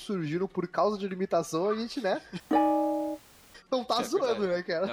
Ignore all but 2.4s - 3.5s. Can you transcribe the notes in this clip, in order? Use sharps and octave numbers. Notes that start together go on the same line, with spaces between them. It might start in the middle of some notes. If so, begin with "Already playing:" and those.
D#4 D5 G#5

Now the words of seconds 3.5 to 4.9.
não tá É zoando, verdade. né, cara?